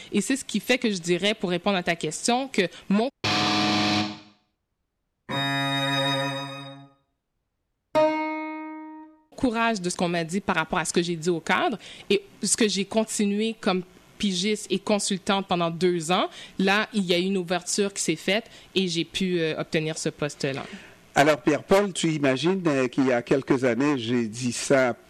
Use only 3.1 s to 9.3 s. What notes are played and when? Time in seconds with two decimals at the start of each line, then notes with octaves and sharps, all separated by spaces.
3.25 G#2 D3
5.28 C#3 D#6
7.95 D#4